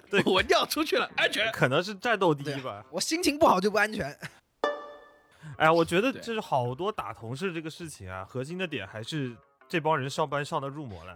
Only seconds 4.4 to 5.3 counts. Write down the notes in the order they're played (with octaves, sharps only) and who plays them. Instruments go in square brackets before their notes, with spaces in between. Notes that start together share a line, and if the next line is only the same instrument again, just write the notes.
[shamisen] D5